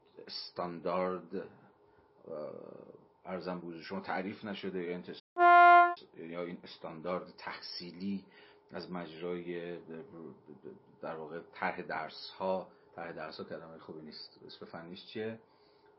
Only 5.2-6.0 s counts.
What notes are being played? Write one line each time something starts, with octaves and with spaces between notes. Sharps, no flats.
F4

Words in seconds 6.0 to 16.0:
یا این استاندارد تحصیلی از مجرای در واقع طرح درس ها طرح درس ها کلمه خوبی نیست. اسم فنیش چیه؟